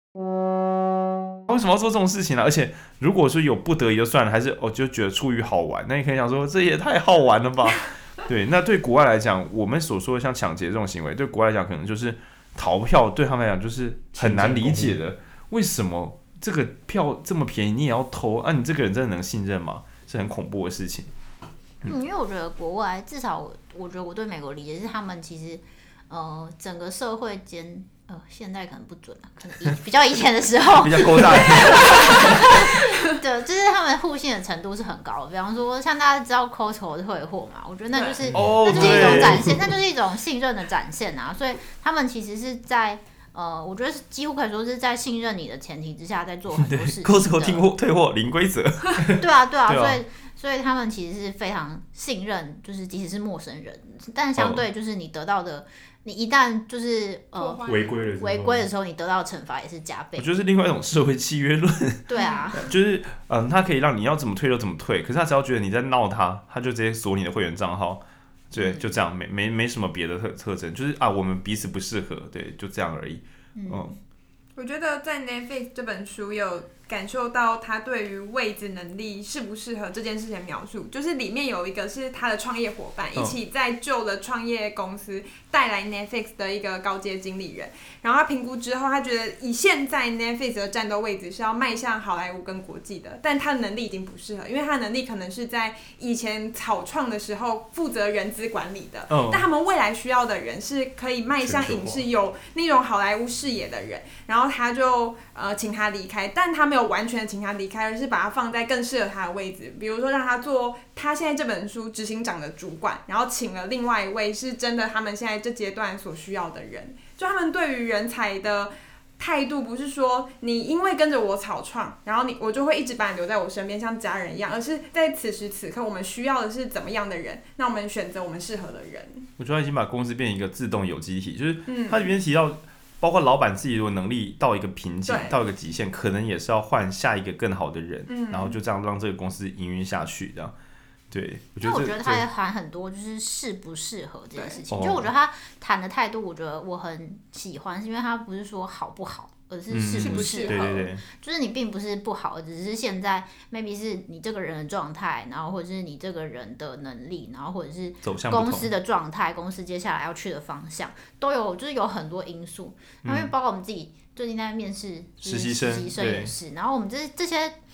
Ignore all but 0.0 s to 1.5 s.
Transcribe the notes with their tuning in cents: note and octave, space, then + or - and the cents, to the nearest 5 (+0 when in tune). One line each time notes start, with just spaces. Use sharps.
F#3 +25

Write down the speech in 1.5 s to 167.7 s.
为什么要做这种事情呢？而且如果说有不得已就算了，还是我就觉得出于好玩，那你可以想说这也太好玩了吧？对，那对国外来讲，我们所说的像抢劫这种行为，对国外来讲可能就是逃票，对他们来讲就是很难理解的。为什么这个票这么便宜，你也要偷啊？你这个人真的能信任吗？是很恐怖的事情。嗯，因为我觉得国外至少我，我觉得我对美国理解是，他们其实呃整个社会间呃现在可能不准了，可能以比较以前的时候 比较勾搭。对，就是他们互信的程度是很高的。比方说，像大家知道 Costco 退货嘛，我觉得那就是那就是一种展现，那就是一种信任的展现啊。所以他们其实是在。呃，我觉得是几乎可以说是在信任你的前提之下，在做 很多事情。Costco 退货退货零规则。对啊，对啊，对啊，所以所以他们其实是非常信任，就是即使是陌生人，但相对就是你得到的你一旦就是呃违规了，违规的时候，你得到的惩罚也是加倍。我觉得是另外一种社会契约论。对啊，就是嗯，他可以让你要怎么退就怎么退，可是他只要觉得你在闹他，他就直接锁你的会员账号。对，就这样，没没没什么别的特特征，就是啊，我们彼此不适合，对，就这样而已。嗯，嗯 我觉得在 Netflix 这本书有。感受到他对于位置能力适不适合这件事情的描述，就是里面有一个是他的创业伙伴，一起在旧的创业公司带来 Netflix 的一个高阶经理人。然后他评估之后，他觉得以现在 Netflix 的战斗位置是要迈向好莱坞跟国际的，但他的能力已经不适合，因为他的能力可能是在以前草创的时候负责人资管理的。但他们未来需要的人是可以迈向影视有那种好莱坞视野的人。然后他就呃请他离开，但他没有完全请他离开，而是把他放在更适合他的位置，比如说让他做他现在这本书执行长的主管，然后请了另外一位是真的他们现在这阶段所需要的人。就他们对于人才的态度，不是说你因为跟着我草创，然后你我就会一直把你留在我身边像家人一样，而是在此时此刻我们需要的是怎么样的人，那我们选择我们适合的人。我觉得他已经把公司变成一个自动有机体，就是他里面提到。包括老板自己如果能力到一个瓶颈，到一个极限，可能也是要换下一个更好的人，嗯、然后就这样让这个公司营运下去，这样。对，我觉得，我觉得他也谈很多，就是适不适合这件事情。就我觉得他谈的态度，我觉得我很喜欢，是因为他不是说好不好。而是适不适合，嗯、对对对，就是你并不是不好，只是现在 maybe 是你这个人的状态，然后或者是你这个人的能力，然后或者是 公司的状态，公司接下来要去的方向都有，就是有很多因素。因为包括我们自己最近在面试实习生，实习生也是，然后我们这这些